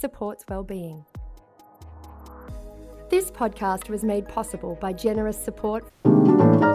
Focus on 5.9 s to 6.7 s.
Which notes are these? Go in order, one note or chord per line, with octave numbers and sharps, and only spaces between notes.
C3 D#3 G3 G#3 A#3 D4
G3 A#3 D4 F#4
A2 E3 A#3 D4
G#2 D5 A#5 F6